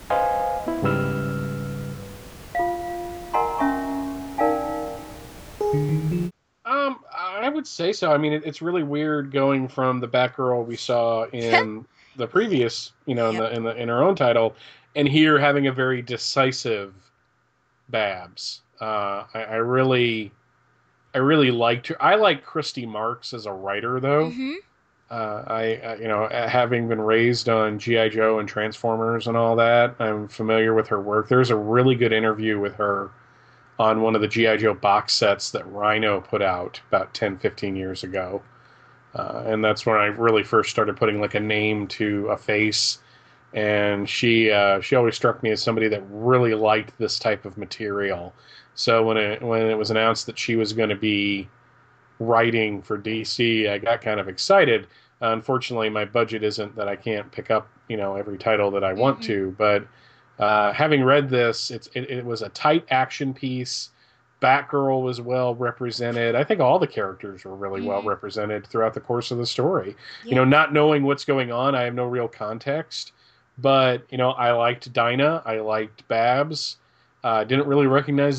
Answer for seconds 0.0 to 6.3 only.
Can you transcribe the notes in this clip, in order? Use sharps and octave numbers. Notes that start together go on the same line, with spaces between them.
B4 C5 D#5 F5 G#5
B3 E4
G#2 C#3 G3 B4 E6 F6
F4 F5
A#4 D#5 F#5 G#5 A#5 C6
C#4 E5 G#5 C#6
D#4 A#4 D5 F5 G5 G#5
G#4
D3
D#3
F3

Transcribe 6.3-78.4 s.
Um, I would say so. I mean, it, it's really weird going from the Batgirl we saw in the previous, you know, in the in the in her own title, and here having a very decisive Babs. Uh, I, I really, I really liked her. I like Christy Marx as a writer, though. Mm-hmm. Uh, I, I, you know, having been raised on GI Joe and Transformers and all that, I'm familiar with her work. There's a really good interview with her on one of the GI Joe box sets that Rhino put out about 10, 15 years ago. Uh, and that's when I really first started putting like a name to a face. And she uh, she always struck me as somebody that really liked this type of material. So when it when it was announced that she was going to be writing for DC, I got kind of excited. Uh, unfortunately, my budget isn't that I can't pick up you know every title that I want to. But uh, having read this, it's it, it was a tight action piece. Batgirl was well represented. I think all the characters were really well Mhm. represented throughout the course of the story. Yeah. You know, not knowing what's going on, I have no real context. But you know, I liked Dinah. I liked Babs. Uh, didn't really recognize